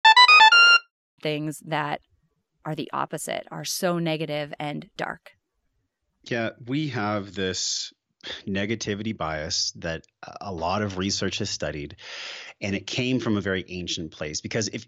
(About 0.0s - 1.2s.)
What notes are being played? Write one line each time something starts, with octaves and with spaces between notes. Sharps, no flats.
A5
B5
D#6
A5
F6